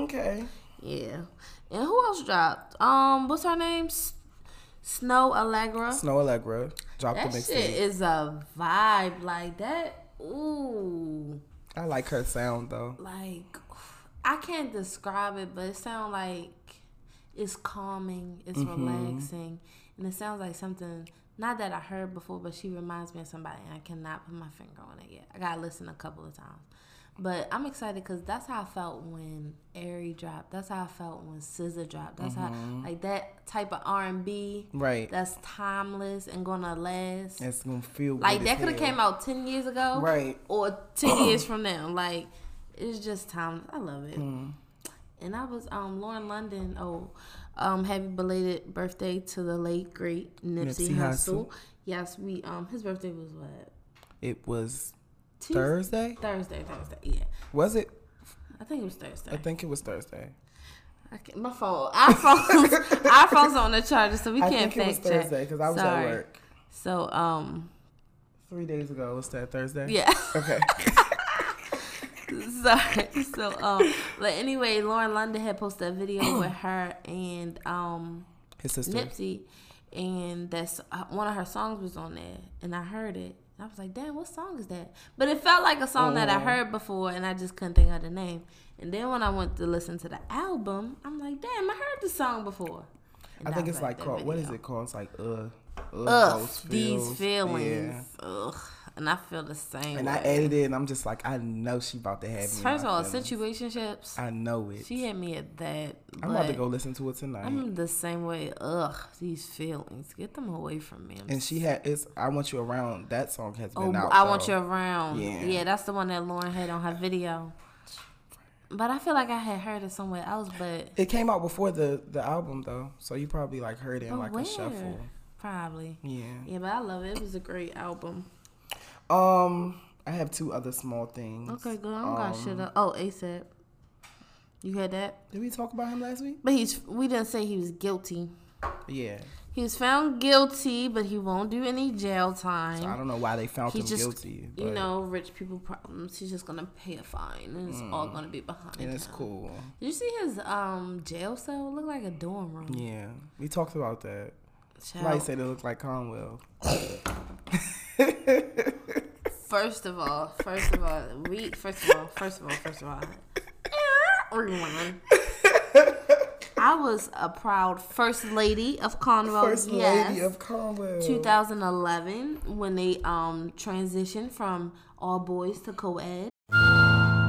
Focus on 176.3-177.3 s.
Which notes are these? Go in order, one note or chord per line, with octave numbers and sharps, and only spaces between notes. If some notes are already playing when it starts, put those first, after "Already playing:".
E2 A2 F6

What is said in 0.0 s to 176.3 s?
Okay. Yeah. And who else dropped? Um, what's her name? Snoh Aalegra. Snoh Aalegra dropped That the shit mixtape. is a vibe like that. Ooh, I like her sound though. like I can't describe it, but it sounds like it's calming, it's Mm-hmm. relaxing, and it sounds like something not that I heard before, but she reminds me of somebody, and I cannot put my finger on it yet. I gotta listen a couple of times. But I'm excited because that's how I felt when Airy dropped. That's how I felt when SZA dropped. That's how like that type of R and B. Mm-hmm. Right. That's timeless and gonna last. It's gonna feel Like that could have came out ten years ago, Right. Or ten years from now. Like it's just timeless. I love it. Hmm. And I was um Lauren London. Oh, um, happy belated birthday to the late great Nipsey, Nipsey Hussle. Hussle. Yes, we um his birthday was what It was Tuesday? Thursday. Thursday, Thursday. Yeah, Was it? I think it was Thursday. I think it was Thursday. I my phone, our phones, our phones on the charger, so we I can't think it was check. Thursday because I was Sorry. at work So um, three days ago. Was that Thursday? yeah. Okay. Sorry. So um, but anyway, Lauren London had posted a video with her and um His sister. Nipsey, and that's uh, one of her songs was on there, and I heard it. I was like, "Damn, what song is that?" But it felt like a song that I Oh. heard before, and I just couldn't think of the name. And then when I went to listen to the album, I'm like, "Damn, I heard the song before." And I think it's like called. What is it called? It's like uh. Ugh, ugh, those these feelings. Ugh. And I feel the same. And I way. edited it and I'm just like, I know she about to have me. First of all, situationships. I know it. She had me at that. I'm about to go listen to it tonight. I'm the same way. Ugh, these feelings. Get them away from me. I'm and she had it's I want you around. That song has Oh, been out. I want you around. Yeah. Yeah. that's the one that Lauren had on her video. But I feel like I had heard it somewhere else. But, It came out before the the album though, so you probably like heard it in but like where? a shuffle. Probably. Yeah. Yeah, but I love it. It was a great album. Um, I have two other small things. Okay, good. I don't got shit Um, up. Oh, ASAP. You heard that? Did we talk about him last week? But he's. We didn't say he was guilty. Yeah. He was found guilty, but he won't do any jail time. So I don't know why they found He him just, guilty. you know, rich people problems. He's just gonna pay a fine, and it's all gonna be behind and it's cool. Did you see his um jail cell? It looked like a dorm room. Yeah, we talked about that. Child. Somebody said it looked like Conwell. First of all, first of all, we first of all, first of all, first of all, rewind. I was a proud first lady of Conwell. First yes. lady of Conwell. 2011 when they um transitioned from all boys to co-ed.